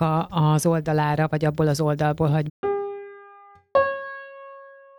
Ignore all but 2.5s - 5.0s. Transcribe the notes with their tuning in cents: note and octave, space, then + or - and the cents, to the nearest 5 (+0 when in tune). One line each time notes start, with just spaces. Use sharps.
G4 +45
C#5 -20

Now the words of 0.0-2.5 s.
a, az oldalára, vagy abból az oldalból, hogy